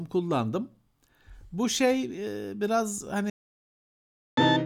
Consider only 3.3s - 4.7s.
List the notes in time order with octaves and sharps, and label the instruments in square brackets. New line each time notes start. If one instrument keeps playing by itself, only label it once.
[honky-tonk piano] C3 E3 D#4 [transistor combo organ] A5